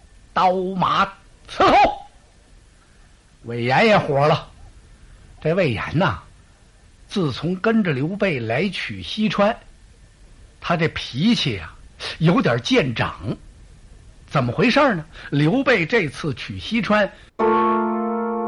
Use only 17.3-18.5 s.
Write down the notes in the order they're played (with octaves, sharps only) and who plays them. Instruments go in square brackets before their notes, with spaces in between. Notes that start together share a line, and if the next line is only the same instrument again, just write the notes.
[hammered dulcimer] A3 A#3 F4 A4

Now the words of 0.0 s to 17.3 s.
刀马伺候。魏延也火了。这魏延呐，自从跟着刘备来取西川，他这脾气呀，有点见长。怎么回事呢？刘备这次取西川，